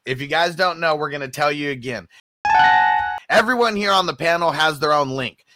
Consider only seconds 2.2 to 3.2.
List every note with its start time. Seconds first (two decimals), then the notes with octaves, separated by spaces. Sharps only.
2.45 G#5
2.50 A5
2.55 F#5
2.59 F#6
2.64 A#6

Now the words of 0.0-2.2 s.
If you guys don't know, we're going to tell you again.